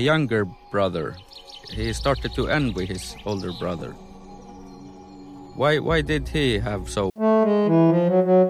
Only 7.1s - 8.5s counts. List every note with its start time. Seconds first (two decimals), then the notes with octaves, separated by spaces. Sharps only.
7.18 A3
7.42 G#3
7.66 E3
7.89 F3
8.06 F#3
8.24 F#3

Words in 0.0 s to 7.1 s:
younger brother, he started to envy his older brother. Why, why did he have so